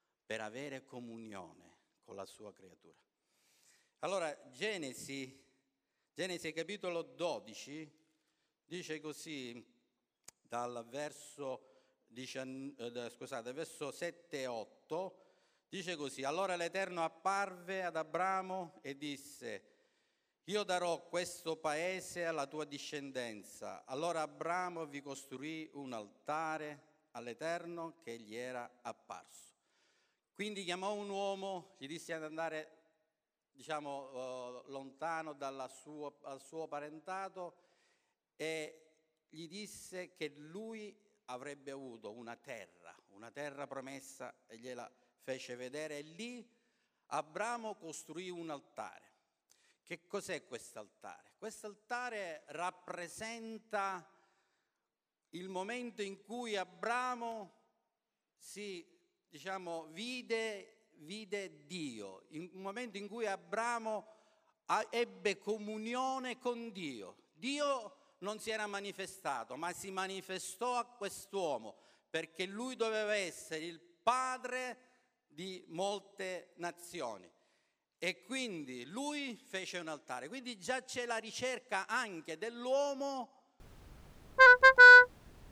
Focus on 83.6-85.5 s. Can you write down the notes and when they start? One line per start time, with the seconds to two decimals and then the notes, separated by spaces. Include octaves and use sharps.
84.40 C5
84.47 B4
84.63 C5
84.79 B4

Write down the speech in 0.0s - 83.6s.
per avere comunione con la sua creatura. Allora, Genesi, Genesi capitolo 12 dice così dal verso, eh, scusate, verso 7 e 8, dice così, allora l'Eterno apparve ad Abramo e disse, io darò questo paese alla tua discendenza. Allora Abramo vi costruì un altare all'Eterno che gli era apparso. Quindi chiamò un uomo, gli disse di andare diciamo, uh, lontano suo, dal suo parentato e gli disse che lui avrebbe avuto una terra, una terra promessa e gliela fece vedere e lì Abramo costruì un altare. Che cos'è quest'altare? Quest'altare rappresenta il momento in cui Abramo si diciamo, vide, vide Dio, un momento in cui Abramo ebbe comunione con Dio. Dio non si era manifestato, ma si manifestò a quest'uomo perché lui doveva essere il padre di molte nazioni. E quindi lui fece un altare. Quindi già c'è la ricerca anche dell'uomo